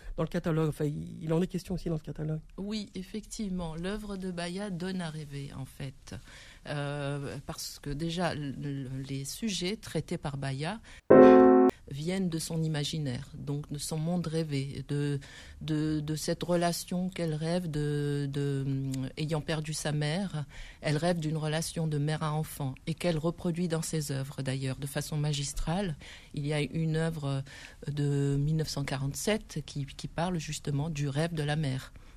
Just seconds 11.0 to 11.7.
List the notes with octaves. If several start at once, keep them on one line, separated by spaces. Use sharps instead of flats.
A3 C4 F#4 C5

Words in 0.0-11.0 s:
dans le catalogue. Enfin, il, en est question aussi dans ce catalogue. Oui, effectivement, l'œuvre de Bayard donne à rêver en fait. Euh, parce que déjà les sujets traités par Baya